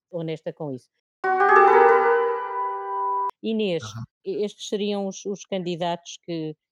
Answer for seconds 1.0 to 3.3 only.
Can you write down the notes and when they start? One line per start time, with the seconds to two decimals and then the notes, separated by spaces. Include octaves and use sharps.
1.24 F#4
1.40 G4
1.49 G#4
1.56 A4
1.67 B4
1.72 A#4
1.89 B4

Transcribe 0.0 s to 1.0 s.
honesta com isso.